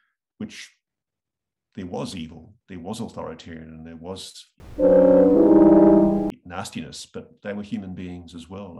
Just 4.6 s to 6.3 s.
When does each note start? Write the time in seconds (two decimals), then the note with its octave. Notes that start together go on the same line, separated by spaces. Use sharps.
4.79 F#3 C#4 D4 B4 C5
5.33 E3 G3 G#3 D#4 E4